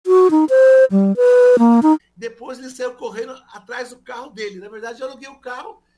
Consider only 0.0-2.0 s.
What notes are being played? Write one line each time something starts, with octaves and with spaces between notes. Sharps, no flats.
F#4
D#4
C5
G3
B4
A#3
D#4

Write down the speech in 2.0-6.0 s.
depois ele saiu correndo atrás do carro dele. Na verdade, eu aluguei o carro